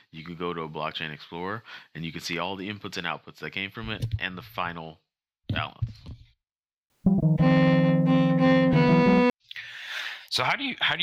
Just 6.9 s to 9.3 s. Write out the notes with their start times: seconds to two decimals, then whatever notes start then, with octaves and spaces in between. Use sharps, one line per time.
7.06 F3 G3
7.18 E3
7.22 D#3 F3
7.39 D#3 F3 C4
8.06 C4
8.39 C4
8.72 D3 E3 B3
8.89 E3 F#3
9.05 F#3 G#3